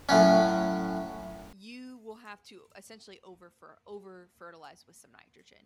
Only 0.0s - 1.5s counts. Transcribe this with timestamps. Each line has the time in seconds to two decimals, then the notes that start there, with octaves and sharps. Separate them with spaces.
0.09 A2 F#3 C#4